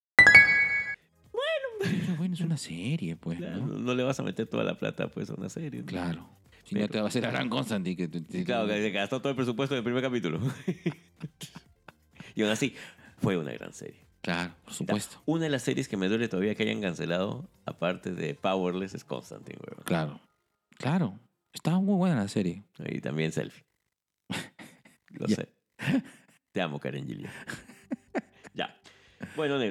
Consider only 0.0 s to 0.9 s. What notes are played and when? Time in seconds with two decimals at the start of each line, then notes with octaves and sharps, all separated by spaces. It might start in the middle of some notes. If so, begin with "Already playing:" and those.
0.19 B6
0.27 G#6
0.35 C#7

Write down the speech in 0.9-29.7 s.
Pero bueno, es una serie, pues, No, ¿no? no le vas a meter toda la plata pues, a una serie. ¿no? Claro. Si no te va a hacer Alan Constantine. Que, te- Claro, que gastó todo el presupuesto del primer capítulo. y aún así, fue una gran serie. Claro, por supuesto. Una de las series que me duele todavía que hayan cancelado, aparte de Powerless, es Constantine, weón. Claro. Claro. Estaba muy buena la serie. Y también Selfie. Lo sé. Te amo, Karen Gillian. ya. Bueno, Ned.